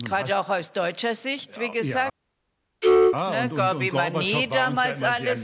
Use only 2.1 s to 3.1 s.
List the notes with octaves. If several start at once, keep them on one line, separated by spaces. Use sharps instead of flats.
F#4 A4